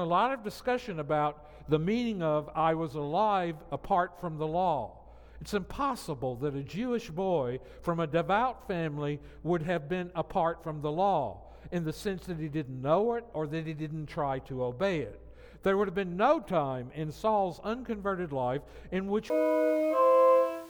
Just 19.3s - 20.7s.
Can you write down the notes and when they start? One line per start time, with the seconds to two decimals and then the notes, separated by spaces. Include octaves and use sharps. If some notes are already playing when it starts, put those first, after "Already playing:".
Already playing: D#4 B4
19.93 E4 C5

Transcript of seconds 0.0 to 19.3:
lot of discussion about the meaning of I was alive apart from the law. It's impossible that a Jewish boy from a devout family would have been apart from the law in the sense that he didn't know it or that he didn't try to obey it. There would have been no time in Saul's unconverted life in which